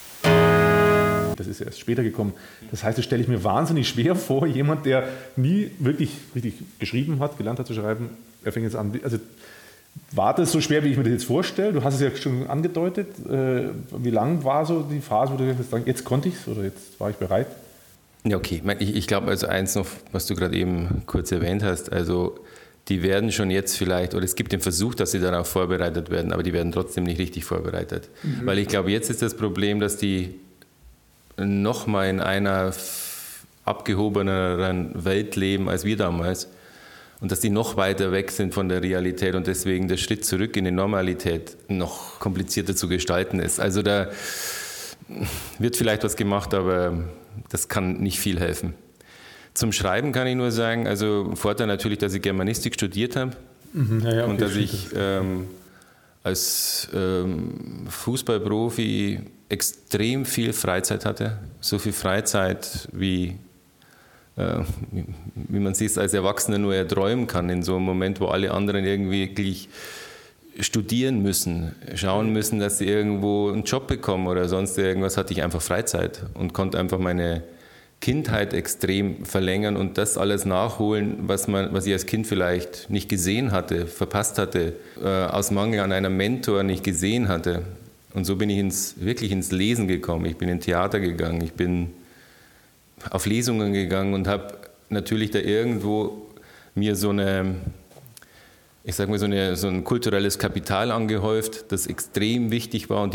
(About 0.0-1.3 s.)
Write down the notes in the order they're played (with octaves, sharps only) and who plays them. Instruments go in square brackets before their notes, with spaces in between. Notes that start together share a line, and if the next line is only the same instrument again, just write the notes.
[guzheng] E2 G#2 [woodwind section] G#3 G#4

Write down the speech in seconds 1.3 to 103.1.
Das ist erst später gekommen. Das heißt, das stelle ich mir wahnsinnig schwer vor, jemand, der nie wirklich richtig geschrieben hat, gelernt hat zu schreiben, er fängt jetzt an. Also war das so schwer, wie ich mir das jetzt vorstelle? Du hast es ja schon angedeutet. Äh, wie lang war so die Phase, wo du gesagt hast, jetzt konnte ich es oder jetzt war ich bereit? Ja, okay. Ich, ich glaube, also eins noch, was du gerade eben kurz erwähnt hast, also die werden schon jetzt vielleicht, oder es gibt den Versuch, dass sie darauf vorbereitet werden, aber die werden trotzdem nicht richtig vorbereitet. Mhm. Weil ich glaube, jetzt ist das Problem, dass die nochmal in einer abgehobeneren Welt leben als wir damals und dass die noch weiter weg sind von der Realität und deswegen der Schritt zurück in die Normalität noch komplizierter zu gestalten ist. Also da wird vielleicht was gemacht, aber das kann nicht viel helfen. Zum Schreiben kann ich nur sagen, also Vorteil natürlich, dass ich Germanistik studiert habe mhm, ja, ja, und dass ich ähm, als ähm, Fußballprofi extrem viel Freizeit hatte. So viel Freizeit, wie, äh, wie man sich als Erwachsener nur erträumen kann, in so einem Moment, wo alle anderen irgendwie wirklich studieren müssen, schauen müssen, dass sie irgendwo einen Job bekommen oder sonst irgendwas, hatte ich einfach Freizeit und konnte einfach meine Kindheit extrem verlängern und das alles nachholen, was, man, was ich als Kind vielleicht nicht gesehen hatte, verpasst hatte, äh, aus Mangel an einem Mentor nicht gesehen hatte. Und so bin ich ins, wirklich ins Lesen gekommen. Ich bin in Theater gegangen, ich bin auf Lesungen gegangen und habe natürlich da irgendwo mir so eine ich sage mal, so, eine, so, ein kulturelles Kapital angehäuft, das extrem wichtig war und